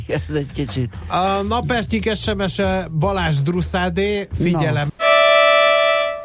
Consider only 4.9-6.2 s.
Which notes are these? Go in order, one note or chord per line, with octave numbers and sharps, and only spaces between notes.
D5 E5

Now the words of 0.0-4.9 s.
Igen, egy kicsit. A napestnyik sms -e Balázs Druszádé, figyelem, Na.